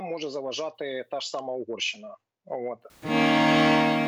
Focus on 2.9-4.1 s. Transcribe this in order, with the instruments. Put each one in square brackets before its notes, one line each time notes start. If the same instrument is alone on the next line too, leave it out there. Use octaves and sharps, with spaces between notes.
[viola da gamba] D#3 A#3 C#4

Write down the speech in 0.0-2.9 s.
може заважати та ж сама Угорщина. От